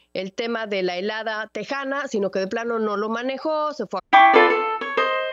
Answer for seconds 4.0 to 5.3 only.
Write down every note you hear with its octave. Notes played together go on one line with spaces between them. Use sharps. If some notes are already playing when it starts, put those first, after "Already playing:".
E4 G5 C#6 D6
F4 A4 B4 D5
A4
C#5
C5 D#5